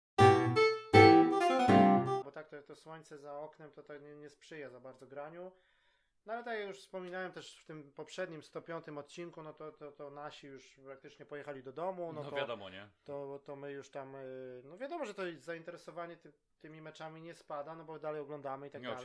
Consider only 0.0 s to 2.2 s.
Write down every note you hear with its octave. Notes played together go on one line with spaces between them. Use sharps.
B2 B3 E4 G4
A4
E3 B3 E4 G4 A4
G4
F4
C4
B3
C3 G3 A3 D4 F4
G4